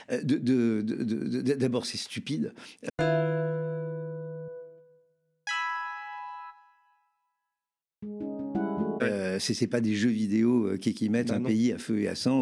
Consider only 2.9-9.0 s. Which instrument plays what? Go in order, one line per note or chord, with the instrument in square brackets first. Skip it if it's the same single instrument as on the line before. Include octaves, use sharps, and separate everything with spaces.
[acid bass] D#3 [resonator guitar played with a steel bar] E4 F4 [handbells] B4
[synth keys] G#5 B5 E6
[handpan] G#3
C#4 D#4
C#4
G3 G#3 E4 F#5
E3 G#3 A3 F#4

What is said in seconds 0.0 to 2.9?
d'abord, c'est stupide.